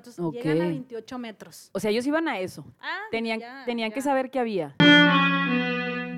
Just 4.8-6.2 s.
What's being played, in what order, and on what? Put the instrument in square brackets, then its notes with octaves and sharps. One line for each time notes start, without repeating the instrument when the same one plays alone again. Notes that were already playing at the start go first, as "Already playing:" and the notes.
Already playing: [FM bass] F3 [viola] D4
[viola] C#4
B3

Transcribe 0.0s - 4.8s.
Entonces, llegan a 28 metros. O sea, ellos iban a eso. Ah, tenían ya, tenían que saber qué había.